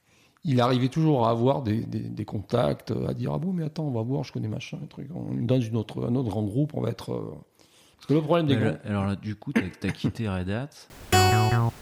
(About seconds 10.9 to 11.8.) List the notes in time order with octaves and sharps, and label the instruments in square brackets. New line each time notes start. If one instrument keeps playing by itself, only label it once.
[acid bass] G2 [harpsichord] F#4
[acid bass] A2
A#2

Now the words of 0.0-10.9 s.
il arrivait toujours à avoir des, des, contacts, à dire ah bon mais attends on va voir, je connais machin, un truc. Dans une autre, un autre grand groupe, on va être. Euh, parce que le problème des alors, là, du coup, t'as as quitté Red Hat,